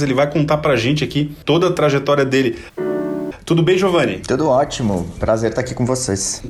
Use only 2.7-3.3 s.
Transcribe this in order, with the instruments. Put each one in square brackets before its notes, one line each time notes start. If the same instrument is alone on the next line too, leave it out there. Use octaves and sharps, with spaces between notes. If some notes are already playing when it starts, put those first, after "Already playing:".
[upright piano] D#3 F#3 A3 D4 F#4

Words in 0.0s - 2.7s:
Ele vai contar pra gente aqui toda a trajetória dele.